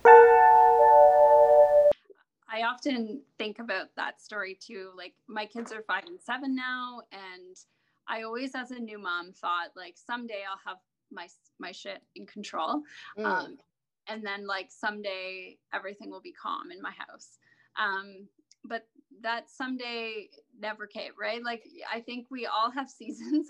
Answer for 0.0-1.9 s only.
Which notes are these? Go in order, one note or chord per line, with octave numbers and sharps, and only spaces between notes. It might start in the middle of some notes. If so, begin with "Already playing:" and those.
A#4 F#5 A5
D5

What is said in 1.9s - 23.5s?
I often think about that story too. Like my kids are five and seven now. And I always, as a new mom, thought like someday I'll have my my shit in control. Mm. Um, and then like someday everything will be calm in my house. Um, but that someday never came right? Like i think we all have seasons